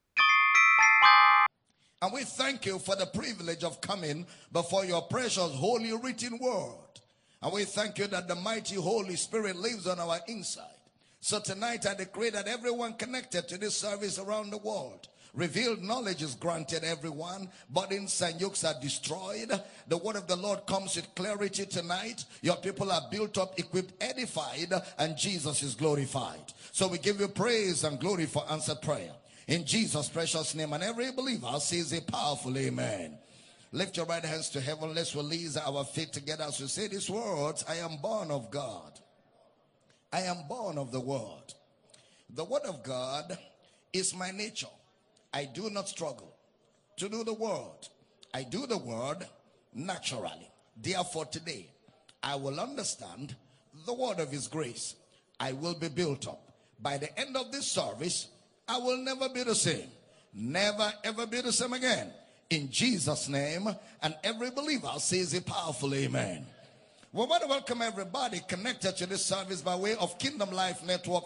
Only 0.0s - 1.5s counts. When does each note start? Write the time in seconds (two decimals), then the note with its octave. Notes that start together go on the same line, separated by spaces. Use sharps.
0.17 C#6 D#6 A6 D7 D#7
0.29 C7
0.55 E6 B6 D7 D#7
0.79 A5 A6 C7
1.02 G#5 C6 D6 D#6 G6 A6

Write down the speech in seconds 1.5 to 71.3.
And we thank you for the privilege of coming before your precious holy written word. And we thank you that the mighty Holy Spirit lives on our inside. So tonight I decree that everyone connected to this service around the world Revealed knowledge is granted everyone. Burdens and yokes are destroyed. The word of the Lord comes with clarity tonight. Your people are built up, equipped, edified, and Jesus is glorified. So we give you praise and glory for answered prayer. In Jesus' precious name, and every believer says a powerful amen. Lift your right hands to heaven. Let's release our faith together as we say these words. I am born of God. I am born of the word. The word of God is my nature. I do not struggle to do the word. I do the word naturally. Therefore, today, I will understand the word of his grace. I will be built up. By the end of this service, I will never be the same. Never ever be the same again. In Jesus' name, and every believer says a powerful amen. We want to welcome everybody connected to this service by way of Kingdom Life Network,